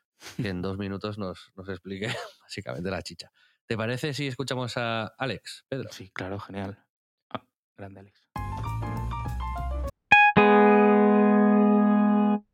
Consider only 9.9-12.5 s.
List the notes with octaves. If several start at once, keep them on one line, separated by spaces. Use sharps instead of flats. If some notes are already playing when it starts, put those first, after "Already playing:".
G#5
G#3 B3 G#4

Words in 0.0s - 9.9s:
que en dos minutos nos, nos explique básicamente la chicha. ¿Te parece si escuchamos a Alex, Pedro? Sí, claro, genial. Ah, grande Alex.